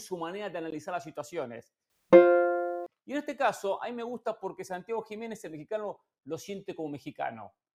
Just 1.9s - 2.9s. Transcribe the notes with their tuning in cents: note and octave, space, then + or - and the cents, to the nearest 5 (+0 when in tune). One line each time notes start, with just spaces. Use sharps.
F4 +0 C5 +5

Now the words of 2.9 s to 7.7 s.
Y en este caso, a mí me gusta porque Santiago Jiménez, el mexicano, lo siente como mexicano.